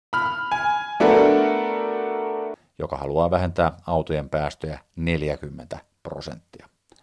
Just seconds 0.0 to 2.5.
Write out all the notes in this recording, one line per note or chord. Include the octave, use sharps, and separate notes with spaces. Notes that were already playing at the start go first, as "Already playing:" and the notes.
B5 F6
G#5
A3 B3 D4 F#4 A4 A#4